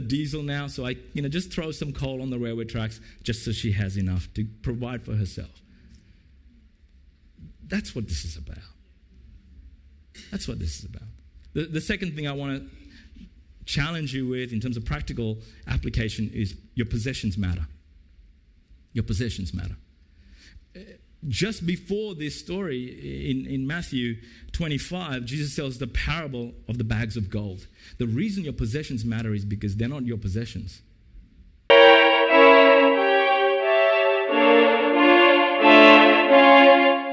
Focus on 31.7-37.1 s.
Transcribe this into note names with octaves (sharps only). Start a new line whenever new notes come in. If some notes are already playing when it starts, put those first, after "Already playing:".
Already playing: E4 A#4 C#5 G5
C#4 E4 A#4 C#5 E5
G4 C#5 G5
G4 C#5 E5 A5
A#3 D4 A4 C#5
D4 F4 C#5
A3 D4 F4 C#5 E5
C#4 F4 C#5 F5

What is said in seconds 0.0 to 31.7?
diesel now, so I, you know, just throw some coal on the railway tracks just so she has enough to provide for herself. That's what this is about. That's what this is about. The, the second thing I want to challenge you with in terms of practical application is your possessions matter. Your possessions matter uh, just before this story in, in Matthew 25, Jesus tells the parable of the bags of gold. The reason your possessions matter is because they're not your possessions.